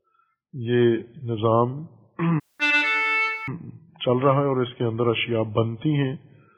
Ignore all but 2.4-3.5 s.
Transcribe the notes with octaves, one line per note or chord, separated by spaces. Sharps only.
D4
D4
A4